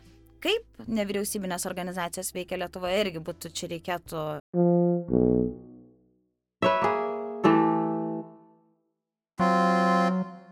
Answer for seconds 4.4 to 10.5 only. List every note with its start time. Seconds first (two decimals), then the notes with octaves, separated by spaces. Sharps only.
4.54 F3
5.10 B1
6.62 B4 C#5 E5
6.82 A#3 G#4
7.44 E3 A3 G4 A4
9.40 F#3 C4 F4